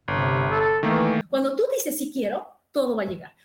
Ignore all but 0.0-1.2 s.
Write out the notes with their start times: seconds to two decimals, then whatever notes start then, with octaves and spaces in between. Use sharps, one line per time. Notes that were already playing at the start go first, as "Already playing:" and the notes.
0.08 G1 C3
0.50 A4
0.83 D#3 E3 A3 A#3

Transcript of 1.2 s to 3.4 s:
Cuando tú dices sí quiero, todo va a llegar.